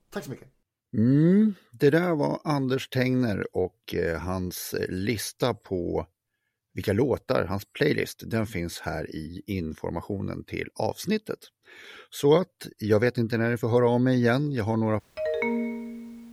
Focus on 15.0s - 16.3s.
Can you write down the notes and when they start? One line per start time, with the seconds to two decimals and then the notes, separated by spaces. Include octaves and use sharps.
15.17 D#5
15.26 A#4
15.34 G#4
15.42 A#3